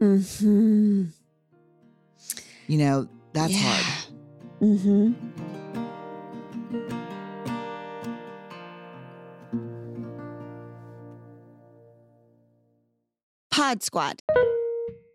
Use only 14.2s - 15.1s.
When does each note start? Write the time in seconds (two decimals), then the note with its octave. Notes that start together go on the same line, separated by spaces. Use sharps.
14.29 D#5
14.36 B4
14.43 A#4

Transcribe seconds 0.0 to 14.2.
Mm-hmm. You know, that's hard. Mm-hmm. Pod Squad.